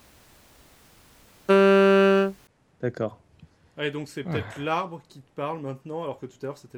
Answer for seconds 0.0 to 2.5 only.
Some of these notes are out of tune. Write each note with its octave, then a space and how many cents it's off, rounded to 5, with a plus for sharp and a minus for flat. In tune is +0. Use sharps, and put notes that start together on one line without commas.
G3 -5